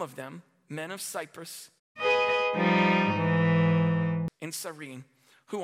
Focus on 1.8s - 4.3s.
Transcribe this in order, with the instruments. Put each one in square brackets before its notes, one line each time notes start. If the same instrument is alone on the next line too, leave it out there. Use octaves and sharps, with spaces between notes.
[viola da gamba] G#4 B4 D#5
F3 G3 D#4
G#2 E3